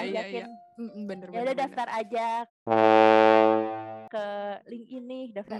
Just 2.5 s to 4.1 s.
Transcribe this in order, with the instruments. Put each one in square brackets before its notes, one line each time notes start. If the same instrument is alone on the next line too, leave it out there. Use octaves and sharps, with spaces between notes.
[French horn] A2